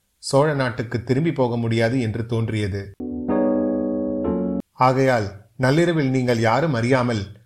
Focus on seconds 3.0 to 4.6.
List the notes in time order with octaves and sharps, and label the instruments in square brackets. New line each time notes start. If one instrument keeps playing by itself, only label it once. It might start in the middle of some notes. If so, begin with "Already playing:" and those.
Already playing: [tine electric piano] B3 D4 F#4 A4
G3 B3 D#4 G#4 C#5
F#3 A#3 C#4 F4 A4